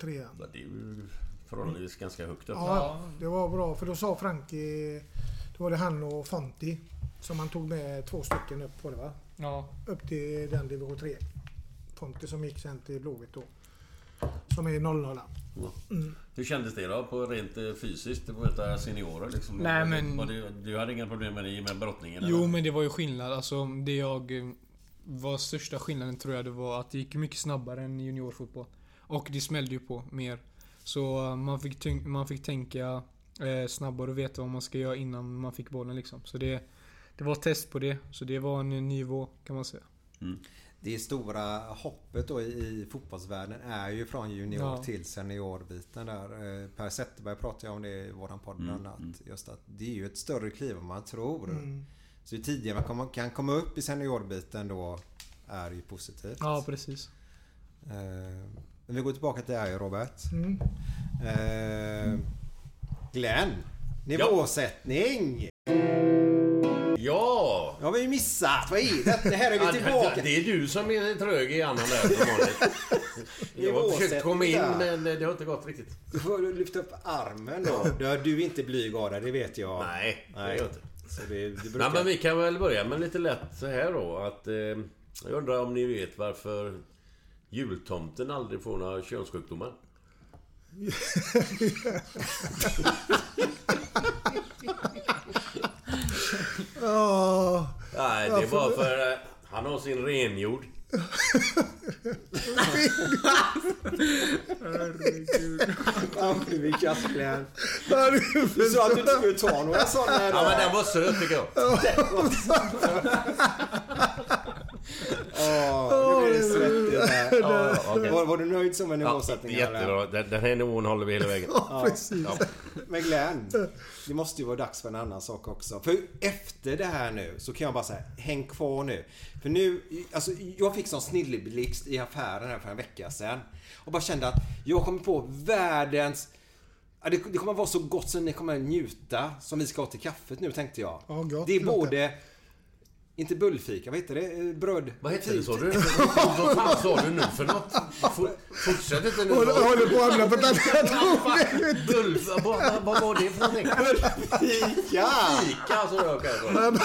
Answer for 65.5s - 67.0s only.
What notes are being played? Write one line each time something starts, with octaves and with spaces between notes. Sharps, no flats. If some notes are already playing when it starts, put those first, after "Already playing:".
C3 E3 F3
C#4 E4 B4